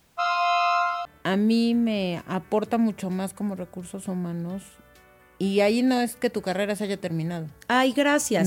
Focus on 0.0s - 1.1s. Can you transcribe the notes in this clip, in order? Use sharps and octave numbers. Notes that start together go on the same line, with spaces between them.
F5 C6 D#6 E6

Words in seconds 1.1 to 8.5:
A mí me aporta mucho más como recursos humanos y ahí no es que tu carrera se haya terminado. Ay, gracias.